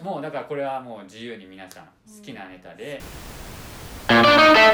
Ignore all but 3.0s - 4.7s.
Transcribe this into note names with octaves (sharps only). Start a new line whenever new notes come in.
A#2
D4 D5
D#4
A4 E5